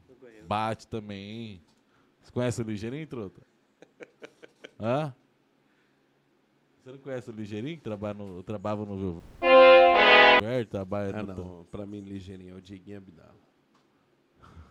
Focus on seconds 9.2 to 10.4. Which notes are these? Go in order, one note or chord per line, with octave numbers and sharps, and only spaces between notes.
C4 F4
D2 G#3 B3